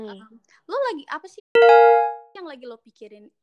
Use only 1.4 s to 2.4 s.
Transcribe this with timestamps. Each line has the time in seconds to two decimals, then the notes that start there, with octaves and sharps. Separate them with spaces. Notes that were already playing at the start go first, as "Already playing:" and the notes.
1.55 A#4
1.62 F5
1.69 G#5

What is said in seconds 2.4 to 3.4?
yang lagi lo pikirin?